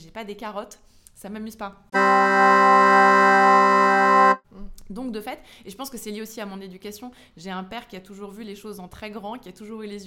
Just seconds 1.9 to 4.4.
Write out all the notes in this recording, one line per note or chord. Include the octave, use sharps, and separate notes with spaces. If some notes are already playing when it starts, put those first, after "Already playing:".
G3 C4 C5 B5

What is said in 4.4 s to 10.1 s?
Mm. Donc de fait, et je pense que c'est lié aussi à mon éducation, j'ai un père qui a toujours vu les choses en très grand, qui a toujours eu les